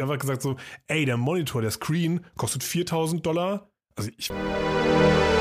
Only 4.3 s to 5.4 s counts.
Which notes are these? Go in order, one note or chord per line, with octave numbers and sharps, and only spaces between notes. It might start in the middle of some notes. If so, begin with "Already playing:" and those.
Already playing: D#2 D#3 G3 B4
A4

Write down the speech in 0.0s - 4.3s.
einfach gesagt so, ey, der Monitor, der Screen kostet 4000 Dollar. Also ich